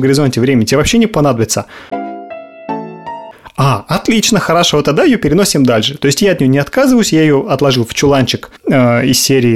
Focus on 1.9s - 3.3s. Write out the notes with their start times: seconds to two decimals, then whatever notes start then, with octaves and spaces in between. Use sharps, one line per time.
1.91 G#3 C#4 E4 G4 B4 F5
2.30 E5
2.69 E3 A3 C#4 F#4 A4 A5
3.06 A#5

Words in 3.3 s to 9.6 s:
А, отлично, хорошо, тогда ее переносим дальше. То есть я от нее не отказываюсь, я ее отложил в чуланчик э, из серии